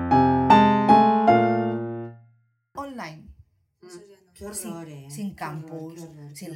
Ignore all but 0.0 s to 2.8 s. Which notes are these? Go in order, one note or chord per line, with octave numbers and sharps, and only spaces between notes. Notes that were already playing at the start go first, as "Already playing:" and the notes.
Already playing: F2
C3 G#5
G#3 A5
A3 G#5
A#2 F5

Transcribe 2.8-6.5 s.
online, Mm. Eso ya no. Qué sin, horror, eh. sin Qué campus, horror, qué horror, qué sin horror.